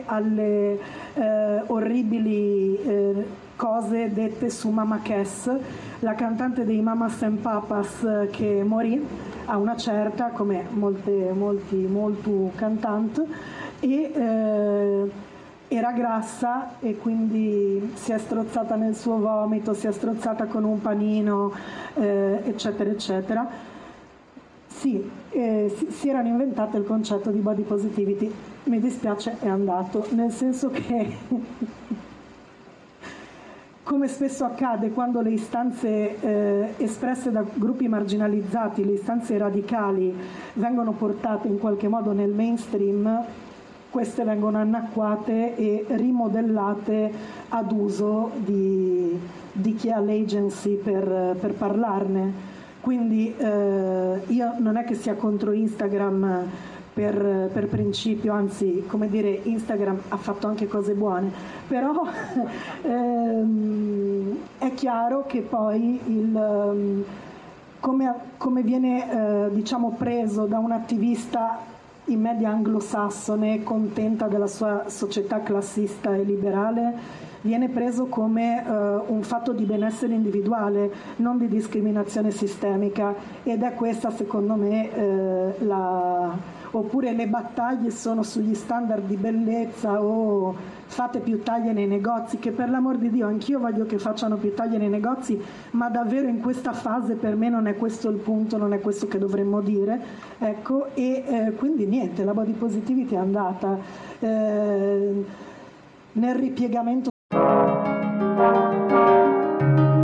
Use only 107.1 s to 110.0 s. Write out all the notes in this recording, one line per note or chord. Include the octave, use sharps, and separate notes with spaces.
C#3 E3 G#3
G#3
G#3
C#4
G#3
G4
G3 A#3 G4
G4
G#3
G3 A#3 C#4
G4
C#4
D#4
C#3
D#4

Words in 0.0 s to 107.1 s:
alle eh, orribili eh, cose dette su Mama Cass, la cantante dei Mamas and Papas eh, che morì a una certa, come molte, molti, molto cantanti, e eh, era grassa e quindi si è strozzata nel suo vomito, si è strozzata con un panino, eh, eccetera, eccetera sì, eh, si, erano inventate il concetto di body positivity. Mi dispiace, è andato, nel senso che, come spesso accade quando le istanze eh, espresse da gruppi marginalizzati, le istanze radicali, vengono portate in qualche modo nel mainstream, queste vengono annacquate e rimodellate ad uso di, di chi ha l'agency per, per parlarne quindi eh, io non è che sia contro Instagram per, per, principio, anzi come dire Instagram ha fatto anche cose buone, però ehm, è chiaro che poi il, ehm, come, come, viene eh, diciamo preso da un attivista in media anglosassone contenta della sua società classista e liberale viene preso come uh, un fatto di benessere individuale, non di discriminazione sistemica ed è questa secondo me uh, la oppure le battaglie sono sugli standard di bellezza o fate più taglie nei negozi, che per l'amor di Dio anch'io voglio che facciano più taglie nei negozi, ma davvero in questa fase per me non è questo il punto, non è questo che dovremmo dire. Ecco, e eh, quindi niente, la body positivity è andata. Eh, nel ripiegamento